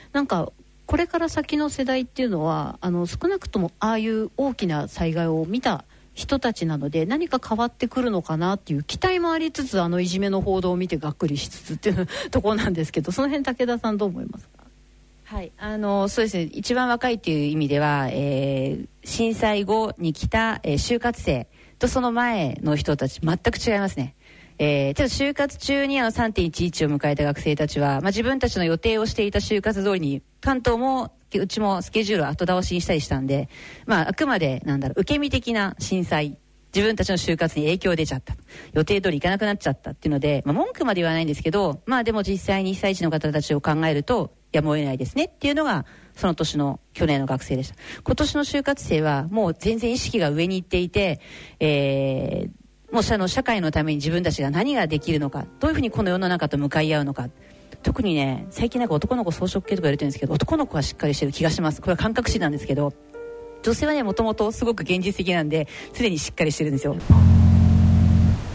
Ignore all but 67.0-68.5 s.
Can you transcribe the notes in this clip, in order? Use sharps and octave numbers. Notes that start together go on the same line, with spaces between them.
A1 F2 C3 A3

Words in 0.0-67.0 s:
なんかこれから先の世代っていうのはあの少なくともああいう大きな災害を見た人たちなので何か変わってくるのかなっていう期待もありつつあのいじめの報道を見てがっくりしつつっていうところなんですけどその辺武田さんどう思いますか？はい、あのそうですね一番若いっていう意味では、えー、震災後に来た、えー、就活生とその前の人たち全く違いますね。えー、ただ就活中にあの3.11を迎えた学生たちは、まあ、自分たちの予定をしていた就活通りに関東もうちもスケジュールを後倒しにしたりしたんで、まあ、あくまでなんだろう受け身的な震災自分たちの就活に影響出ちゃった。予定通り行かなくなっちゃったっていうので、まあ、文句まで言わないんですけど、まあでも実際に被災地の方たちを考えると、やむを得ないですねっていうのが、その年の、去年の学生でした。今年の就活生は、もう全然意識が上に行っていて、えー、もうの社会のために自分たちが何ができるのか、どういうふうにこの世の中と向かい合うのか。特にね、最近なんか男の子草食系とか言われてるんですけど、男の子はしっかりしてる気がします。これは感覚値なんですけど、女性はねもともとすごく現実的なんですでにしっかりしてるんですよ。